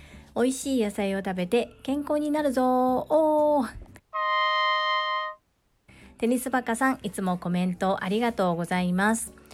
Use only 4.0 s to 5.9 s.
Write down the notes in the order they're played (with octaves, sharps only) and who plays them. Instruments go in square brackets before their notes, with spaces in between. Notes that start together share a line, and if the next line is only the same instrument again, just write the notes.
[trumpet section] D#5 C6